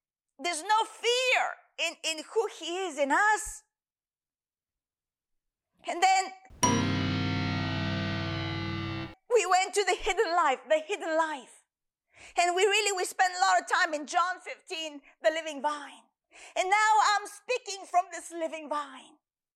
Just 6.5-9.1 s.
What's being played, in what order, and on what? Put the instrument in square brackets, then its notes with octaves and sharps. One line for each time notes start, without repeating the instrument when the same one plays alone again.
[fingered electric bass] G2 [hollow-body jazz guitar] C3 D#3 A#3 [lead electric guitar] E4 C5 [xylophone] B5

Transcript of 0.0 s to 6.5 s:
there's no fear in in who he is in us. And then